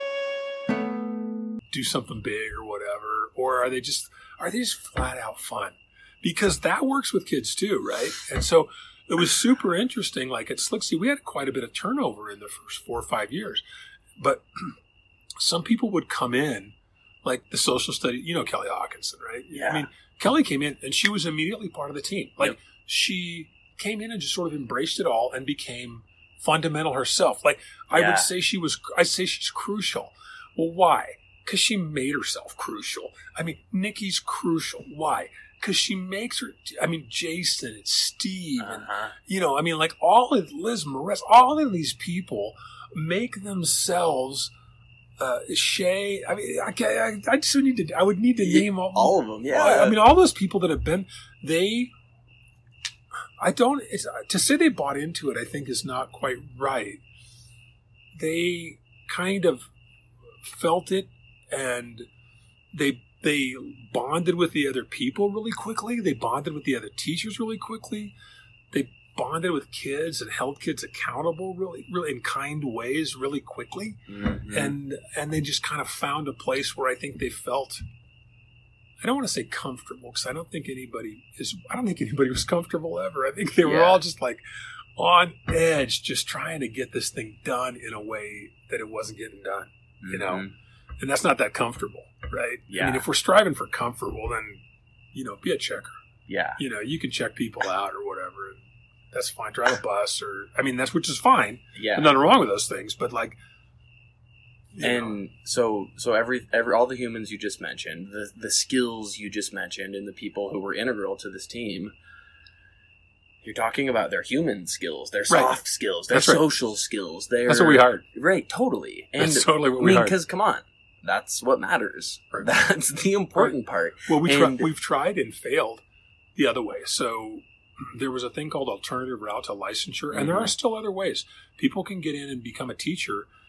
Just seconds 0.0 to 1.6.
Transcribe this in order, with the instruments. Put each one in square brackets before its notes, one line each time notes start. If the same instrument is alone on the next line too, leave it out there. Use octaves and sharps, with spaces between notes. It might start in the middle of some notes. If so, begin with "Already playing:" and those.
Already playing: [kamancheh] C#5
[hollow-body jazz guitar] A3 B3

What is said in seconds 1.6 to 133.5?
do something big or whatever, or are they just are they just flat out fun? because that works with kids too, right? And so it was super interesting. Like at Slixie, we had quite a bit of turnover in the first four or five years, but some people would come in, like the social study. You know Kelly Hawkinson, right? Yeah. I mean, Kelly came in and she was immediately part of the team. Like Yep. she came in and just sort of embraced it all and became fundamental herself. Like I Yeah. would say she was. I say she's crucial. Well, why? Because she made herself crucial. I mean, Nikki's crucial. Why? because she makes her. I mean, Jason and Steve, and Uh-huh. you know, I mean, like all of Liz Morris, all of these people make themselves. Uh, Shay, I mean, I, I, I just need to. I would need to name all, All of them, yeah. I mean, all those people that have been, they, I don't, it's, to say they bought into it, I think is not quite right. They kind of felt it and they, they bonded with the other people really quickly. They bonded with the other teachers really quickly. They bonded with kids and held kids accountable really, really in kind ways really quickly Mhm. and and they just kind of found a place where I think they felt. I don't want to say comfortable because I don't think anybody is. I don't think anybody was comfortable ever. I think they were all just like on edge, just trying to get this thing done in a way that it wasn't getting done. you know, Mhm. And that's not that comfortable, right? Yeah. I mean, if we're striving for comfortable, then you know, be a checker. yeah, You know, you can check people out or whatever. And that's fine. Drive a bus or I mean, that's which is fine. yeah. There's nothing wrong with those things, but like. you know, and so so every every all the humans you just mentioned the the skills you just mentioned and the people who were integral to this team you're talking about their human skills their Right. soft skills their That's right. social skills their that's what we hired. right totally and That's totally what we i mean because come on that's what matters Right. that's the important part Well, we And- tri- we've tried and failed the other way. So there was a thing called alternative route to licensure, and there Mhm. are still other ways. People can get in and become a teacher